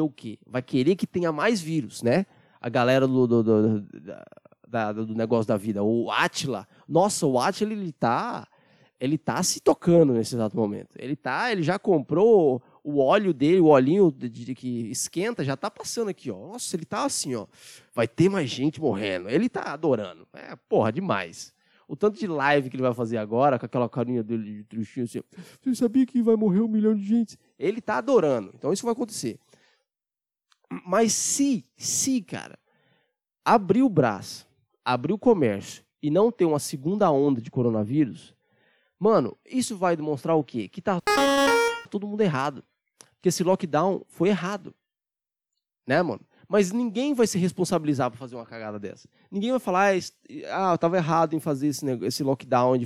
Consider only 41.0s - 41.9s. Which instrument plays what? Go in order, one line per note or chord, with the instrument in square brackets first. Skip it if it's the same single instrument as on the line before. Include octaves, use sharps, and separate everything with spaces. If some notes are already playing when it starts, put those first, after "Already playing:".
[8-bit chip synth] G#4
C#4
C#4
C#4
A#4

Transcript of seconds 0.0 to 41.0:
o quê? Vai querer que tenha mais vírus, né? A galera do, do, do, do negócio da vida. O Atila. Nossa, o Atila, ele tá. Ele tá se tocando nesse exato momento. Ele tá, ele já comprou o óleo dele, o olhinho de, de, que esquenta, já tá passando aqui, ó. Nossa, ele tá assim, ó. Vai ter mais gente morrendo. Ele tá adorando. É, porra, demais o tanto de live que ele vai fazer agora, com aquela carinha dele de tristinho assim, você sabia que vai morrer um milhão de gente? Ele tá adorando. Então isso vai acontecer. Mas se, se, cara, abrir o braço, abrir o comércio e não ter uma segunda onda de coronavírus, mano, isso vai demonstrar o quê? Que tá